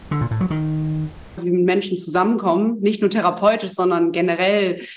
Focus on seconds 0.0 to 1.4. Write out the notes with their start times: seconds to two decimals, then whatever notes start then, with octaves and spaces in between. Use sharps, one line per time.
0.11 D3
0.21 A#2
0.31 A2
0.41 F#3
0.50 D#3